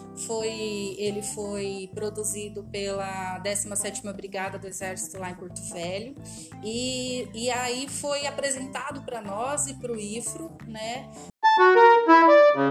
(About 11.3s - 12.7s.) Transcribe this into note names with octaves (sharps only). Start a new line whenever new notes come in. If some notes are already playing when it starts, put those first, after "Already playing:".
A5
F#4
A#4
E4
D5
C#3